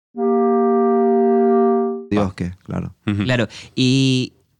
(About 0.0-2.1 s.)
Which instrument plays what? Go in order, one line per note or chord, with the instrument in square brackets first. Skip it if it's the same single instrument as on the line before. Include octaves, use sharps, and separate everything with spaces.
[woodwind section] A#3 G4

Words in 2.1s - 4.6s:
Diosque, claro. Claro. ¿Y